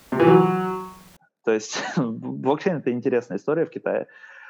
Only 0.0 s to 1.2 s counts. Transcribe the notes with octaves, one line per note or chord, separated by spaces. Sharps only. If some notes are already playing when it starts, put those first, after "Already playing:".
C3
E3
F#3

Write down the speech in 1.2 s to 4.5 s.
То есть блокчейн— это интересная история в Китае.